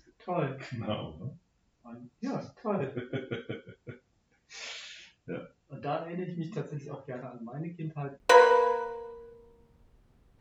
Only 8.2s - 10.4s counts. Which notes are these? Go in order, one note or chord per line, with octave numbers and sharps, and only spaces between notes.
A#3 B4 B5